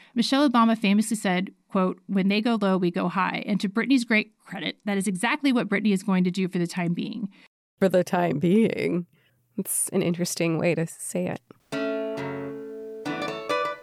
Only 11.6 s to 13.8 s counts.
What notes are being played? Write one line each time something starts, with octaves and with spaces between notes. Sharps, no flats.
A3 C#4
F#2 C#3 F#3
F#2 E3 A3 B3 D4
D5
A4 C#5
B4 D5
B4